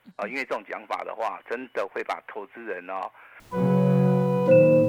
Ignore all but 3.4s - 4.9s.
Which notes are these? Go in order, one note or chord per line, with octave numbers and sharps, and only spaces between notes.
C#3 F#3 B4
A#2 D#3 C5 E7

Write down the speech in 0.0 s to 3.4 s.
啊，因为这种讲法的话，真的会把投资人哦，